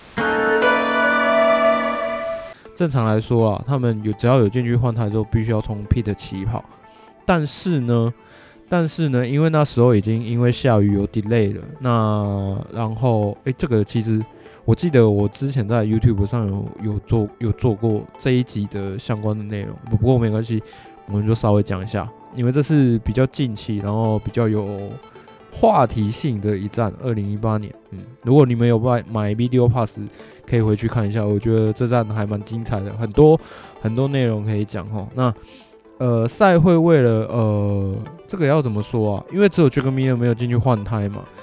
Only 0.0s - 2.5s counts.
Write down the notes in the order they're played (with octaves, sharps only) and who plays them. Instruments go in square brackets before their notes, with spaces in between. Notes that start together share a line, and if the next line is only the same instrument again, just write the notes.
[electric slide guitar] A#3 C#4 D#4 [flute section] A4 F#6
[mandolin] B4 [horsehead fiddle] D5 [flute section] E5